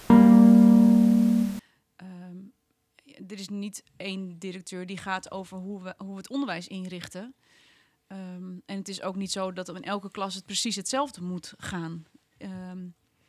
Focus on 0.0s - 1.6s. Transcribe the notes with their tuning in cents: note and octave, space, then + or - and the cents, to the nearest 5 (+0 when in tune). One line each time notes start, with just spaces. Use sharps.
G3 +0 A#3 +0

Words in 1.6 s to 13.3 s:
Ehm, er is niet één directeur die gaat over hoe we, hoe we het onderwijs inrichten. Ehm, en het is ook niet zo dat in elke klas het precies hetzelfde moet gaan. Ehm,